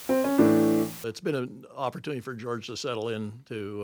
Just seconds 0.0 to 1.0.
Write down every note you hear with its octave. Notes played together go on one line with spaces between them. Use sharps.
C4
C#4
A2 E3 A3 D4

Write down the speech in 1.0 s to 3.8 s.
It's been an opportunity for George to settle into.